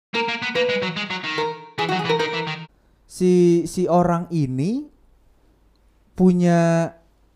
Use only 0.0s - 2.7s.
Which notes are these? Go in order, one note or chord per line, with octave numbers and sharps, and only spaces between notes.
A#3 A#4
A#3
B3
A#3 B4
G#3
F#3
G#3
F#3
D#3
A#4
E3 G#4
F#4
F#3
G#4
E3
A#4
D#3 A#4
E3
D#3